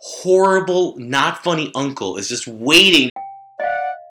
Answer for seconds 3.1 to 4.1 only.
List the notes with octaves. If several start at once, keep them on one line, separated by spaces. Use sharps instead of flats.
G5
D5 D#5 F5 F#5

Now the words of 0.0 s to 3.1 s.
horrible, not funny uncle is just waiting